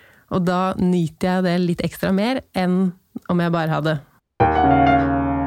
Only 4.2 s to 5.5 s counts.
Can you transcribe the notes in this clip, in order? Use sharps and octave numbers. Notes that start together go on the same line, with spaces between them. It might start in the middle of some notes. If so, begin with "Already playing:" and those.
D#2 G5
F#5
C#3
F5
F5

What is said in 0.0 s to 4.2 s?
Og da nyter jeg det litt ekstra mer enn om jeg bare hadde